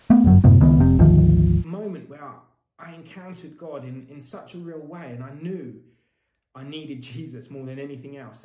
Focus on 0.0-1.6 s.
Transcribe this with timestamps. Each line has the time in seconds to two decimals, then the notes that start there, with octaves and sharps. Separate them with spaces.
0.10 A3 B3
0.24 G1 F#2 F#3
0.44 F#2 A2 C3 B3
0.61 C#2 D#3 B3
0.79 F1 C3
0.99 G#1 D2 D#3 F3